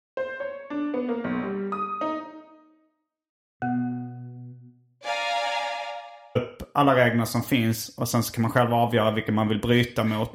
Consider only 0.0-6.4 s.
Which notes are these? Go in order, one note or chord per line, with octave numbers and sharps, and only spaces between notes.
C5
C#5
D4
B3
A#3
B1
G3
D#6
D#4
B2 B3
D5 F5 G#5 A#5